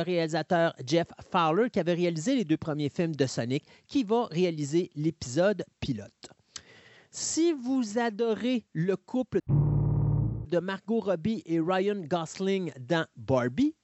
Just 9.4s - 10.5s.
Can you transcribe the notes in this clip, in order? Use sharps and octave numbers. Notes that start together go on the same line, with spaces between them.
A1 D3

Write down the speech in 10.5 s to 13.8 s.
de Margot Robbie et Ryan Gosling dans Barbie,